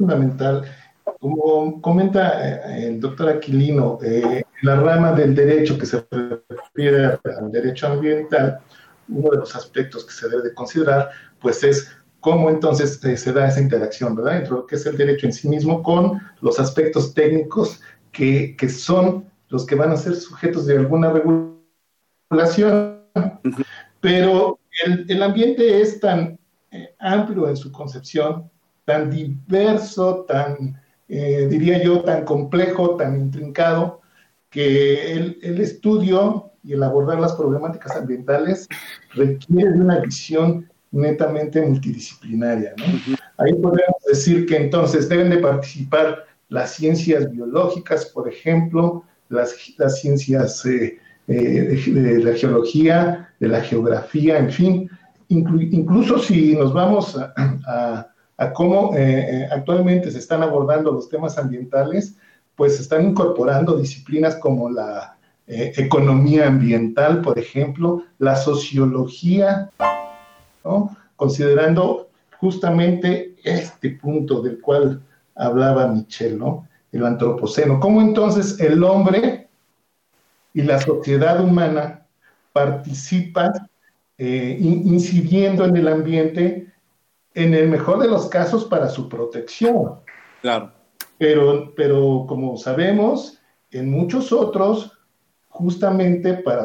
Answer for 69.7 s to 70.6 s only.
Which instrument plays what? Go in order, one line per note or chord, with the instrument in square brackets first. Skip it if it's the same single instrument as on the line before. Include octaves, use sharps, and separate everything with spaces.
[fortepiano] D5 F5 A5 C6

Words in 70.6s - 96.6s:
¿no? considerando justamente este punto del cual hablaba Michel, ¿no? el antropoceno. ¿Cómo entonces el hombre y la sociedad humana participan eh, incidiendo en el ambiente en el mejor de los casos para su protección? Claro. Pero, pero como sabemos, en muchos otros justamente para